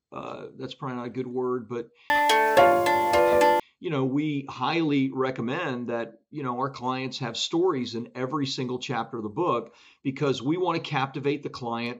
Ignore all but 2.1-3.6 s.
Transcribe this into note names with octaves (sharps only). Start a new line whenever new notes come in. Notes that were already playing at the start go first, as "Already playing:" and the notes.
Already playing: D4
A3
F4 C#5 F5
D4
F4 B4 D5
B4 D5
D4